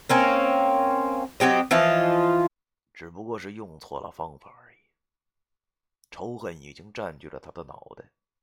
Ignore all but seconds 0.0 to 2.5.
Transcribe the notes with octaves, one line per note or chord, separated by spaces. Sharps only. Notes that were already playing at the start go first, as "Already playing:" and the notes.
A#3 C4 C#4
F#3 C4 G4 D#5
E3 F3 F4 D#5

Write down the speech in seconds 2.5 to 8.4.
只不过是用错了方法而已。仇恨已经占据了他的脑袋，